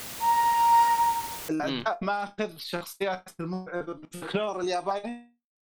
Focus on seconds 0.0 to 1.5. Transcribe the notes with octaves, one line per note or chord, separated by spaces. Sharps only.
A#5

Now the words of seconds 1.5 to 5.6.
الأعداء ماخذ شخصيات المرعبه بالفلكلور الياباني